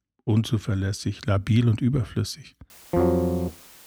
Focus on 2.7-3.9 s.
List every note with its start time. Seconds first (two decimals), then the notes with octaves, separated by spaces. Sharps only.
2.93 F3
2.96 F2
3.00 F#3